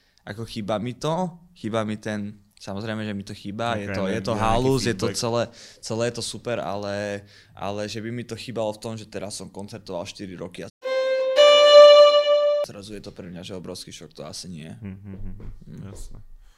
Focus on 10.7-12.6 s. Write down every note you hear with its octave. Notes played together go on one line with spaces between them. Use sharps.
C5
D5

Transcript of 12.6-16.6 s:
zrazu je to pre mňa že obrovský šok, to asi nie. Hm, hm, hm, hm, Jasné.